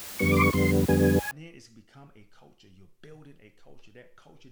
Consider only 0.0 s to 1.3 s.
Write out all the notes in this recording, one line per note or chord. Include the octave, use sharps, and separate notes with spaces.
F2 D3 G3 B3 C#6
C6 D6
C#6
F2 D3 G3 B3 C6
F2 D3 G3 B3 G#5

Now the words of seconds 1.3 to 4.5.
then, it's become a culture. You're building a culture. That culture